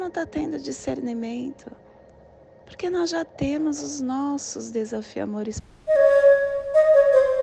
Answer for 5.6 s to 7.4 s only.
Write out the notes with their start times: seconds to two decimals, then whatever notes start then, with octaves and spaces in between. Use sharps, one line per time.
5.88 D#5
5.96 C#5
6.74 D#5
6.94 C#5
7.13 C5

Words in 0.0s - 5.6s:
não está tendo discernimento, porque nós já temos os nossos desafiamores